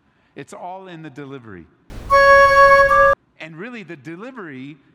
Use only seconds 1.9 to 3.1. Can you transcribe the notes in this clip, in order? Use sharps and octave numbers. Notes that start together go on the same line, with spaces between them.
C#5 C#6
C#5
C#5 D6